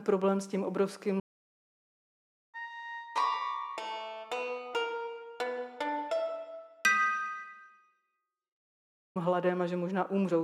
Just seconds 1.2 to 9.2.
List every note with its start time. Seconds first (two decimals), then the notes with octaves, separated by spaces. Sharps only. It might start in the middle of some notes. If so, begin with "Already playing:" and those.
2.55 A#5
3.16 A#5 B5 C#6 D6
3.78 A3
4.31 B3
4.75 A#4
5.40 B3
5.80 D4
6.11 E5
6.85 D#6 G6 B6 D#7